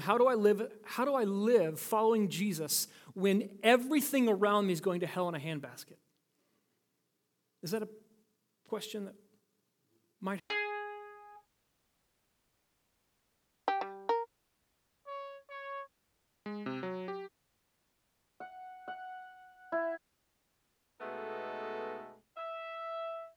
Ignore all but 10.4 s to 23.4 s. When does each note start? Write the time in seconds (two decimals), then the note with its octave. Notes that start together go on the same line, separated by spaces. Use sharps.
10.50 G#4
13.68 G4
13.81 G3
14.09 A#4
15.06 C#5
15.50 C#5
16.46 G#3
16.66 C3
16.83 F#3
17.08 G4
18.40 F#5
18.88 F#5
19.72 E4
21.01 B2 G#3 A3 B3 D#4 A4
22.37 E5